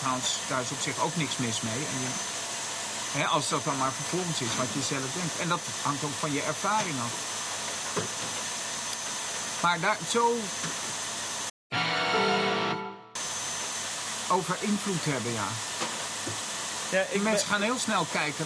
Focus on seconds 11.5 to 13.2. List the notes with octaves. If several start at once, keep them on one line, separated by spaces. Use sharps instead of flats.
A#2 E3 F#5 F6
G3 A4